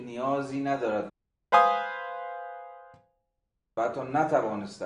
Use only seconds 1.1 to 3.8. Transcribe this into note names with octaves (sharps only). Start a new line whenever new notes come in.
B4 C5 F5 G#5 D#6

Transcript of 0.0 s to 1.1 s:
نیازی ندارد